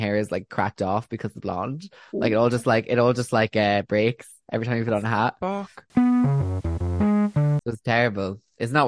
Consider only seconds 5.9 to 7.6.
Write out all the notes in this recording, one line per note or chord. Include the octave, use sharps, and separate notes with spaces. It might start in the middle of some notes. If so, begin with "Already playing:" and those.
B3
C#3
F#2
E2
F2
G#3
D3